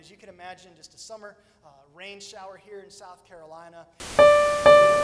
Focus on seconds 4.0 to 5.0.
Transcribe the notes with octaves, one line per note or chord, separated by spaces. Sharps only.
D5
D5